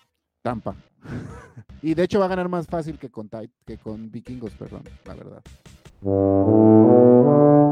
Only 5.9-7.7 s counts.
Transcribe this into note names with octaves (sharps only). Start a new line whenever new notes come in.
G2
A2
B2
D3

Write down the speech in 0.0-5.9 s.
Tampa. y de hecho va a ganar más fácil que con, que con Vikingos, perdón, la verdad.